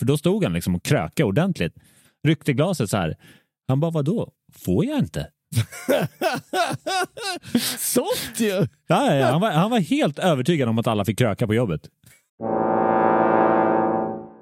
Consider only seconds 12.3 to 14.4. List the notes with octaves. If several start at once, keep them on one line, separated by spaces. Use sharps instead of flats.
A#1 E2 A2